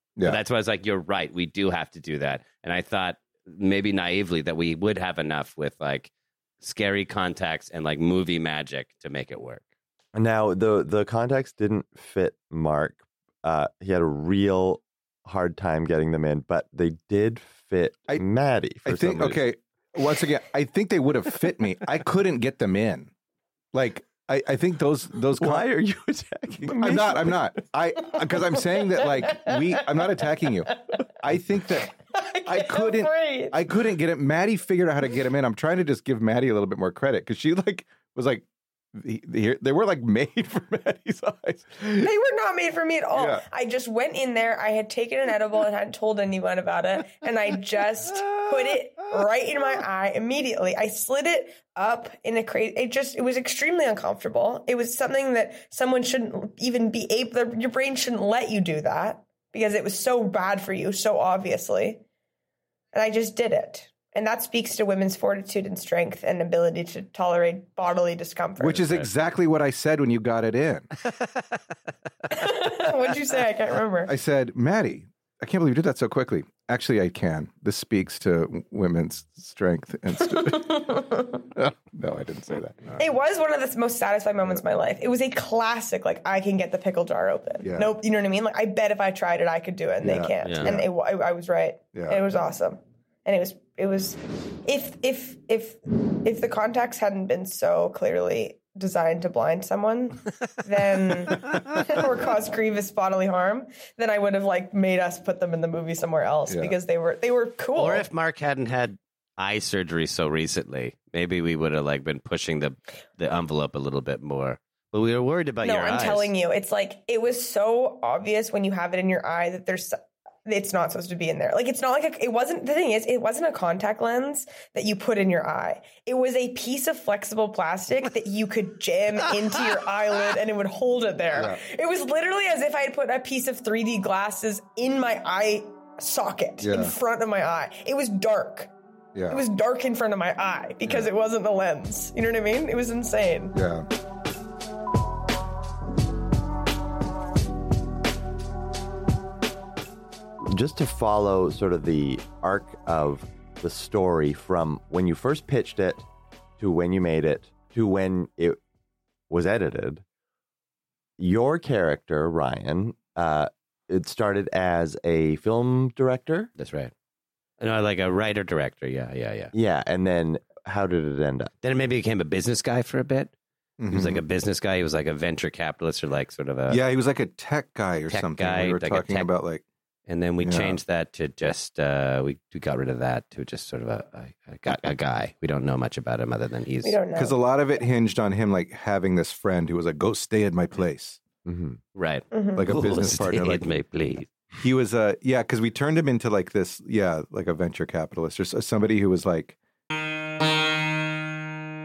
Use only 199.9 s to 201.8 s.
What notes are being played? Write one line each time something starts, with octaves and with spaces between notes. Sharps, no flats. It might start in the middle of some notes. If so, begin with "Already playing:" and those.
Already playing: D#3
D#3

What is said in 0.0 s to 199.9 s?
Yeah. So that's why I was like, you're right. We do have to do that. And I thought maybe naively that we would have enough with like scary contacts and like movie magic to make it work. Now the the contacts didn't fit Mark. Uh, he had a real hard time getting them in, but they did fit I- Maddy. For I think, some okay, once again, I think they would have fit me. I couldn't get them in. Like, I, I think those, those, con- Why are you attacking? Me? I'm not. I'm not. I because I'm saying that like we. I'm not attacking you. I think that I can't couldn't. breathe. I couldn't get it. Maddy figured out how to get him in. I'm trying to just give Maddy a little bit more credit because she like was like the- the- they were like made for Maddy's eyes. They were not made for me at all. Yeah. I just went in there. I had taken an edible and hadn't told anyone about it. And I just put it right in my eye immediately. I slid it up in a crazy, it just, it was extremely uncomfortable. It was something that someone shouldn't even be able, your brain shouldn't let you do that because it was so bad for you, so obviously. And I just did it. And that speaks to women's fortitude and strength and ability to tolerate bodily discomfort. Which is exactly what I said when you got it in. What'd you say? I can't remember. I said, Maddy, I can't believe you did that so quickly. Actually, I can. This speaks to women's strength and. St- no, I didn't say that. It was one of the most satisfying moments of my life. It was a classic, like I can get the pickle jar open. Yeah. Nope, you know what I mean? Like I bet if I tried it, I could do it, and Yeah. they can't. Yeah. And it, I, I was right. Yeah. And it was awesome, and it was it was if if if if the contacts hadn't been so clearly designed to blind someone, then or cause grievous bodily harm, then I would have like made us put them in the movie somewhere else Yeah. because they were they were cool. Or if Mark hadn't had eye surgery so recently, maybe we would have like been pushing the the envelope a little bit more. But we were worried about no, your I'm eyes. telling you, it's like it was so obvious when you have it in your eye that there's it's not supposed to be in there. Like it's not like a, it wasn't. The thing is, it wasn't a contact lens that you put in your eye. It was a piece of flexible plastic that you could jam into your eyelid and it would hold it there. It was literally as if I had put a piece of 3D glasses in my eye socket in front of my eye. It was dark. Yeah. It was dark in front of my eye because it wasn't the lens. You know what I mean? It was insane. Yeah. Just to follow sort of the arc of the story from when you first pitched it to when you made it to when it was edited your character ryan uh, it started as a film director That's right. No, like a writer director. Yeah, yeah, yeah. yeah and then how did it end up Then it maybe became a business guy for a bit. He was like a business guy. He was like a venture capitalist or like sort of a yeah, he was like a tech guy or tech something. guy, we were like talking tech- about like And then we Yeah. changed that to just uh, we we got rid of that to just sort of a a, a, guy- a guy. We don't know much about him other than he's We don't know. because a lot of it hinged on him like having this friend who was like, "Go stay at my place," mm-hmm. right. Mhm. like a Cool, business partner. stay Like at me, please. he was a yeah, because we turned him into like this yeah, like a venture capitalist or somebody who was like